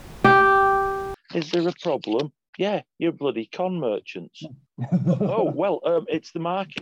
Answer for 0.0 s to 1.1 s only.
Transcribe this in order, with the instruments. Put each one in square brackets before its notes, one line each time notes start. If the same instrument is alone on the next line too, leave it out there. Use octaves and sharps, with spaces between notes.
[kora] G4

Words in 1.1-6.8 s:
Is there a problem? Yeah, you're bloody con merchants. oh well, um, it's the market.